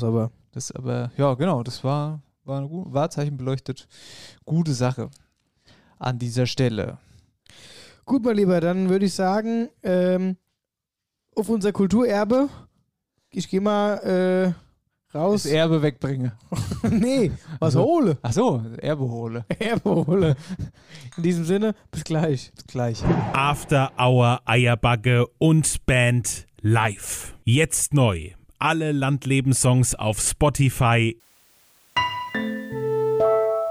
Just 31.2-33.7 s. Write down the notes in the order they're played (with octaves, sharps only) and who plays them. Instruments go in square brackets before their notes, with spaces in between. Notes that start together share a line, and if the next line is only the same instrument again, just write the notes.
[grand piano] B5 B6 F7
[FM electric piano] A3 C4 [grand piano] A6
[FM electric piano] C3 [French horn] A4
[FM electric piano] C#5 G5 C#6 [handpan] E5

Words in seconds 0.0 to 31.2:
aber. Das aber, ja, genau, das war, war ein gut, Wahrzeichen beleuchtet. Gute Sache an dieser Stelle. Gut, mein Lieber, dann würde ich sagen, ähm, auf unser Kulturerbe, ich gehe mal äh, raus. Das Erbe wegbringe. nee, was Also- hole. Ach so, Erbe hole. Erbe hole. In diesem Sinne, bis gleich. Bis gleich. After Hour Eierbagge und Band live. Jetzt neu. Alle Landlebenssongs auf Spotify